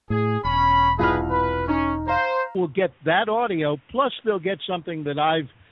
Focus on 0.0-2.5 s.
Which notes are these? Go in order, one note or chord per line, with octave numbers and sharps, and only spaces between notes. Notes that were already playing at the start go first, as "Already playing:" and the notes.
A2 G#4
E1 C#4 B5
C2 D#4 F4 G#4 B4 F6
B4
C#4 D#4
C5 F5 A#5